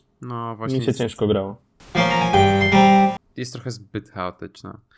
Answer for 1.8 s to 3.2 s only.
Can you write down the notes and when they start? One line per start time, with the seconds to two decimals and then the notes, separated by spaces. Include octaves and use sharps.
1.95 F3 A#3 C#4 C6
2.10 A#5
2.21 G#5
2.33 G2 G5
2.61 C6
2.72 G3 C4 A#5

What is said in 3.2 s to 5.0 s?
Jest trochę zbyt chaotyczna.